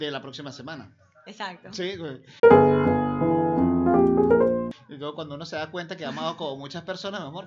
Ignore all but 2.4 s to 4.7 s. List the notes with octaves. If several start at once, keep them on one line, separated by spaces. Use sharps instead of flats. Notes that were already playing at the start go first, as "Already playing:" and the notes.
A#4
G1 G#4
G1
E3
F2
F4
A#1 G4
G#4
A#1 A#4
C5